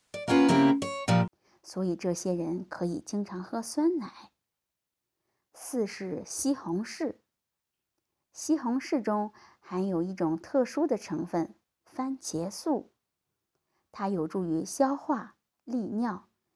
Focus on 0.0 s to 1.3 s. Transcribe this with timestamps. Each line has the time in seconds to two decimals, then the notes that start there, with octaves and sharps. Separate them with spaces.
0.14 D5
0.28 A#3 B3 C#4 F4 B4
0.49 C#3 A#3 C4 E4 G4
0.82 C#5
1.08 A#2 F3 G3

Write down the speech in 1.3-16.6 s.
所以这些人可以经常喝酸奶。四是西红柿，西红柿中含有一种特殊的成分番茄素，它有助于消化利尿，